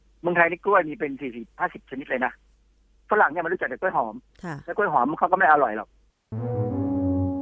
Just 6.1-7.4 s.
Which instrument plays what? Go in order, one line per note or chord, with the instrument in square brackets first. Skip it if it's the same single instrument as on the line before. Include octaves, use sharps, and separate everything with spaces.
[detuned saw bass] A2
[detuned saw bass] A#2 [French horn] B3
[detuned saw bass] G#2
[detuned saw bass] G2 [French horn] C#4
[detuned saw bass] G2
F#2